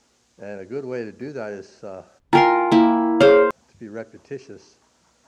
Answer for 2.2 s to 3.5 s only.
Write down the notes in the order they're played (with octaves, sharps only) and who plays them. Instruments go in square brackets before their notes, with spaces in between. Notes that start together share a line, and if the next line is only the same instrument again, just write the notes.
[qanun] F4 A#4 C6 [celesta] G5 G#5 A#5
[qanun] A#3 E4
[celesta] G#4 C#5 [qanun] C5 F5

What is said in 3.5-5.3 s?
to be repetitious.